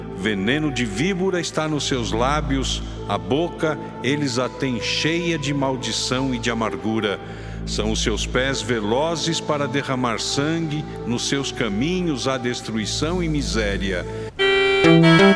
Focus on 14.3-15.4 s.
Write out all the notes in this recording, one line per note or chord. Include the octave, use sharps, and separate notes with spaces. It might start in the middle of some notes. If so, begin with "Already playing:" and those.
C#3 G4
E3
F#3 E4
G3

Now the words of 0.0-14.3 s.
veneno de víbora está nos seus lábios, a boca eles a têm cheia de maldição e de amargura. São os seus pés velozes para derramar sangue, nos seus caminhos há destruição e miséria.